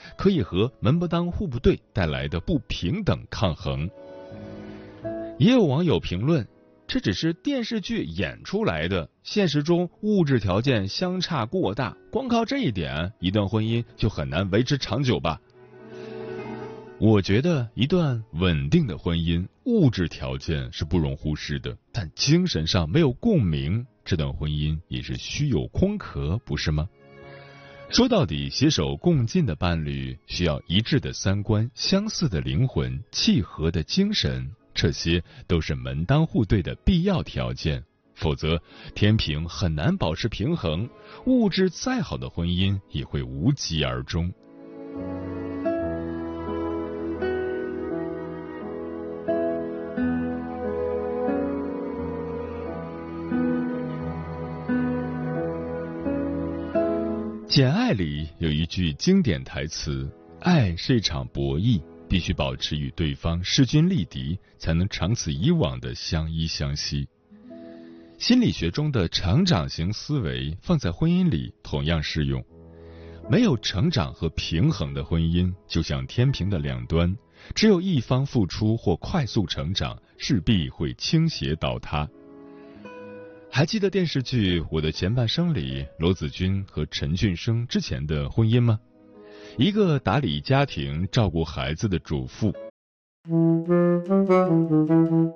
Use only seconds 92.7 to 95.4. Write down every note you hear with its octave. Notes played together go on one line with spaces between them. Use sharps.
E3
F3
G3
F#3
E3
D#3
E3
E3